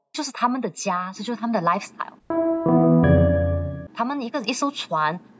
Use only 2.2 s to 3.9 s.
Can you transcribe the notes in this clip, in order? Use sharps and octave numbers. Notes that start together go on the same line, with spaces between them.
E4
E3 B3
F2 C#3 D5 G#6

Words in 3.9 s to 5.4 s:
他们一个一艘船